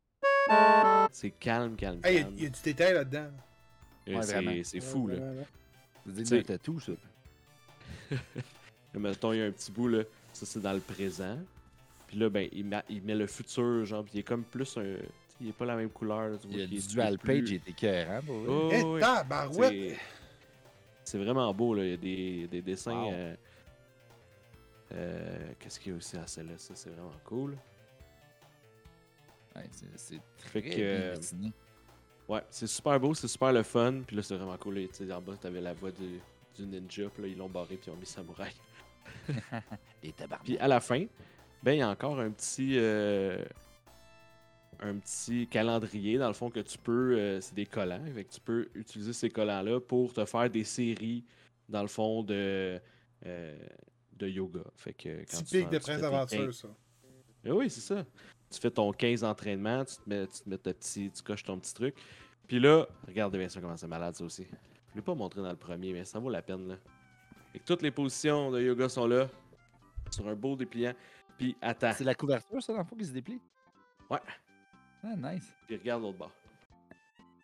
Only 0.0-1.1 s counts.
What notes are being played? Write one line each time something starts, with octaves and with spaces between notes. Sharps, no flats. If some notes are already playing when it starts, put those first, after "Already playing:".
C#5
G#3 A3 A5
G3 A4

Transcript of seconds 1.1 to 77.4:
C'est calme, calme, Hey, il y a- calme. il y, a du détail là-dedans. Et Ouais, c'est- vraiment. c'est fou, là. Ouais. C'est des tatous, ça. Mettons, il y a un petit bout, là. Ça, c'est dans le présent. Puis là, ben, il met, il met le futur, genre, puis il est comme plus un. Il est pas la même couleur. là, tu vois Il y a du est dual plus- page, il était écœurant, pour vrai. Oh, Eh, ouais. tabarouette! C'est- vraiment beau, là. Il y a des, des dessins. Wow. euh, euh, Qu'est-ce qu'il y a aussi à celle-là? Ça, c'est vraiment cool. Ouais, c'est- c'est Fait très que, bien euh, dessiné. Ouais, c'est super beau, c'est super le fun. Puis là, c'est vraiment cool. là, Tu sais, en bas, t'avais la voix du, du ninja. Puis là, ils l'ont barré, puis ils ont mis samouraï. Et tabarnak. Puis à la fin, ben, il y a encore un petit. euh, un petit calendrier, dans le fond, que tu peux. euh, c'est des collants. Fait que tu peux utiliser ces collants-là pour te faire des séries, dans le fond, de. euh, de yoga. Fait que quand Typique de tu fais Prince tes d'Aventure, 15 ça. Eh oui, c'est ça. Tu fais ton 15 entraînements, tu te mets, tu te mets ta petit, tu coches ton petit truc. Puis là, regardez bien ça comment c'est malade ça aussi. Je l'ai pas montré dans le premier, mais ça vaut la peine là. Et toutes les positions de yoga sont là, sur un beau dépliant. Puis attends, C'est la couverture, ça, dans le fond, qui se déplie? Ouais. Ah, nice. puis regarde l'autre bord.